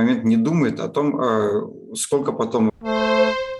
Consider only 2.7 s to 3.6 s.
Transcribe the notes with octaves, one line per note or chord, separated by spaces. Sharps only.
A3 C5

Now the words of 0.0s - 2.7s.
момент не думает о том, а, сколько потом,